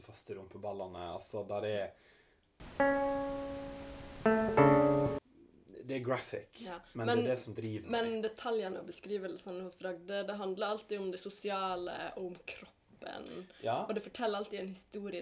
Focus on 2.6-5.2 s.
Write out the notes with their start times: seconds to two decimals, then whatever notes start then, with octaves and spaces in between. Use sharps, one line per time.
2.80 C#4
4.26 A3
4.57 C#3 D4 A4